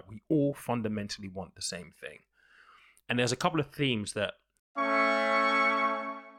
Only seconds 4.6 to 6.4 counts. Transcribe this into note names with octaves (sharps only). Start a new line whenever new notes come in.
A3 C#4 E5 C#6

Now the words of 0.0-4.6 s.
We all fundamentally want the same thing. And there's a couple of themes that